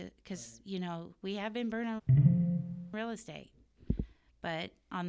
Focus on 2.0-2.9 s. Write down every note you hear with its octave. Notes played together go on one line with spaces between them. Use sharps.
C3
D3
F3